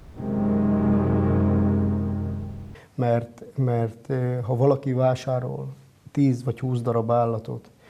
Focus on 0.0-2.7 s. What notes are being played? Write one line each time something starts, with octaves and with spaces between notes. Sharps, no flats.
F#2 C3 D#3 G#3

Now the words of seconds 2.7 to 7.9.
Mert, mert ha valaki vásárol 10 vagy 20 darab állatot,